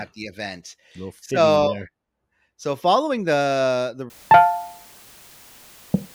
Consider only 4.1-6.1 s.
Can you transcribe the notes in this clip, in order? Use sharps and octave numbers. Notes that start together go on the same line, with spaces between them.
F5 A5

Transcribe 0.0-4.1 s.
at the event. So, so following the